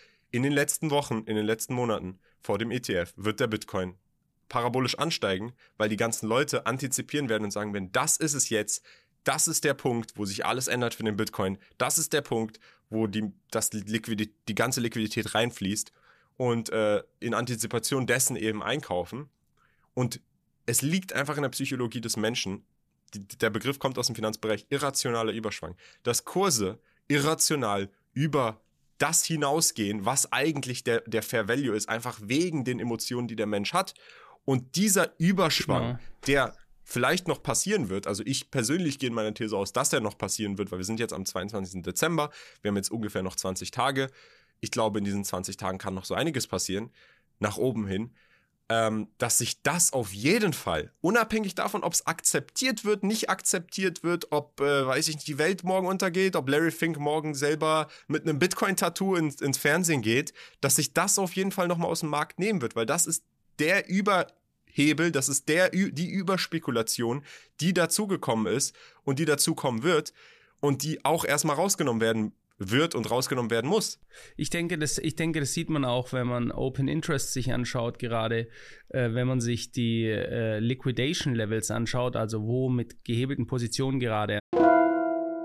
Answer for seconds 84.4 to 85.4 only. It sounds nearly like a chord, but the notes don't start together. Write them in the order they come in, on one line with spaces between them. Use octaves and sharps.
F4 B4 E4 F5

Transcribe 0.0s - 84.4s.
in den letzten Wochen, in den letzten Monaten vor dem ETF wird der Bitcoin parabolisch ansteigen, weil die ganzen Leute antizipieren werden und sagen, wenn das ist es jetzt, das ist der Punkt, wo sich alles ändert für den Bitcoin. Das ist der Punkt, wo die, das Liquidität, die ganze Liquidität reinfließt und äh, in Antizipation dessen eben einkaufen. Und es liegt einfach in der Psychologie des Menschen, die, der Begriff kommt aus dem Finanzbereich, irrationaler Überschwang, dass Kurse irrational über das hinausgehen, was eigentlich der, der Fair Value ist, einfach wegen den Emotionen, die der Mensch hat. Und dieser Überschwang, genau. der vielleicht noch passieren wird. Also ich persönlich gehe in meiner These aus, dass er noch passieren wird, weil wir sind jetzt am 22. Dezember. Wir haben jetzt ungefähr noch 20 Tage. Ich glaube, in diesen 20 Tagen kann noch so einiges passieren, nach oben hin. Ähm, dass sich das auf jeden Fall, unabhängig davon, ob es akzeptiert wird, nicht akzeptiert wird, ob, äh, weiß ich nicht, die Welt morgen untergeht, ob Larry Fink morgen selber mit einem Bitcoin-Tattoo ins, ins Fernsehen geht, dass sich das auf jeden Fall nochmal aus dem Markt nehmen wird, weil das ist der über Hebel, das ist der, die Überspekulation, die dazugekommen ist und die dazukommen wird und die auch erstmal rausgenommen werden wird und rausgenommen werden muss. Ich denke, das, ich denke, das sieht man auch, wenn man Open Interest sich anschaut, gerade äh, wenn man sich die äh, Liquidation Levels anschaut, also wo mit gehebelten Positionen gerade,